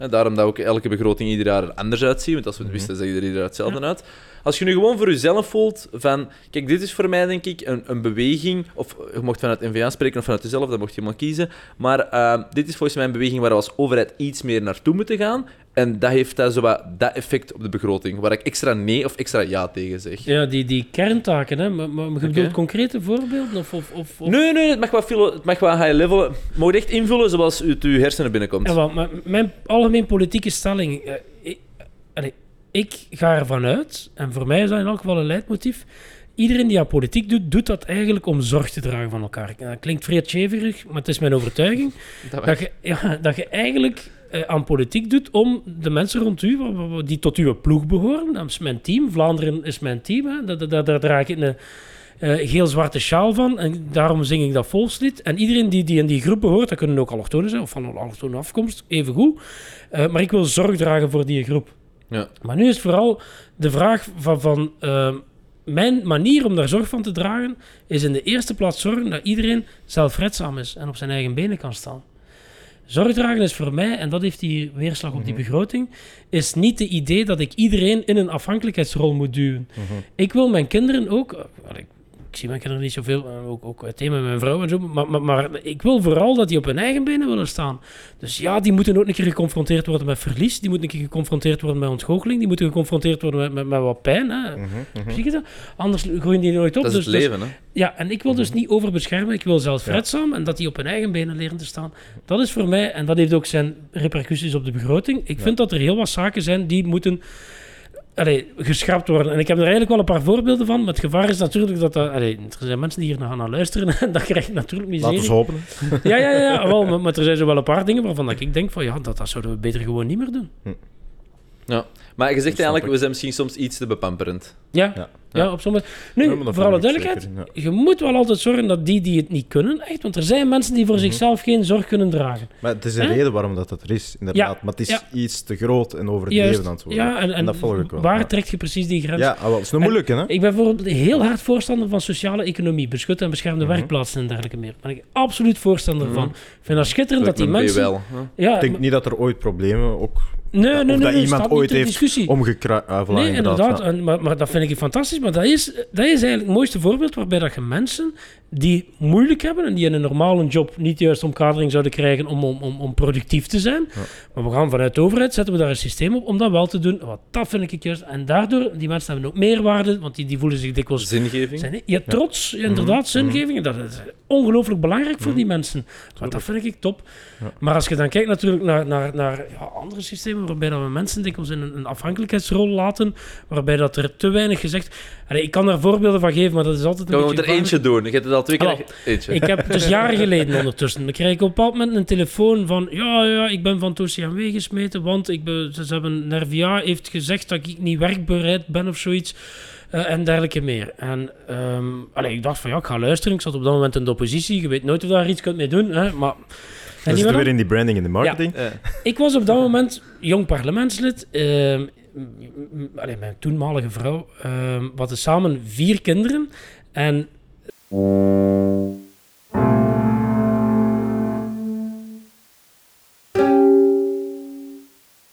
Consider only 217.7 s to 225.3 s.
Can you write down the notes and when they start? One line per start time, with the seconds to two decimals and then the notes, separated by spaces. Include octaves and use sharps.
217.92 G2
219.54 C2 A#2 A3
223.35 C#4 G4